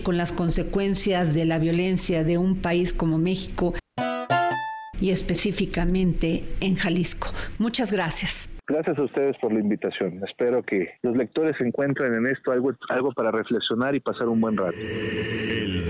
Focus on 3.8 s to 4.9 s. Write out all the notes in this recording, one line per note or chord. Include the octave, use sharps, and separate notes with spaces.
B3 E4
F4 A4 F5
A5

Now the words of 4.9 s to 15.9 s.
y específicamente en Jalisco. Muchas gracias. Gracias a ustedes por la invitación. Espero que los lectores encuentren en esto algo, algo para reflexionar y pasar un buen rato. El